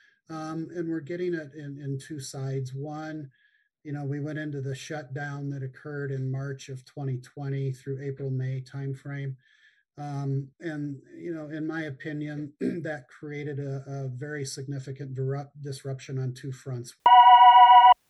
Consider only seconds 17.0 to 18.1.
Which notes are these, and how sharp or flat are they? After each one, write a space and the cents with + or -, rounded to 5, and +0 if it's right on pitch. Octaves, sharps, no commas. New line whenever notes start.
F#5 +0 B5 -30